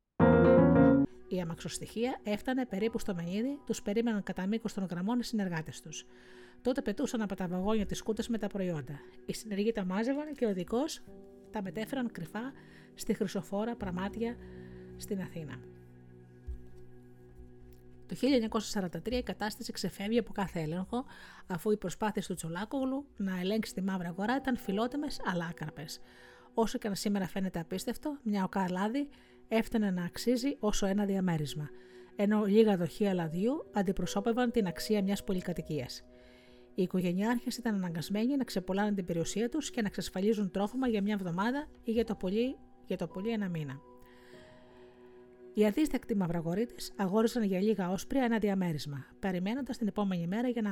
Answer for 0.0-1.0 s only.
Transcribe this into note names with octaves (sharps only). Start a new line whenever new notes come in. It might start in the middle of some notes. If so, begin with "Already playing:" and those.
E2 A#3 C4
A#3 C4
F3
A#3 C4
E2 B3 C#4
C#3 A#3 C4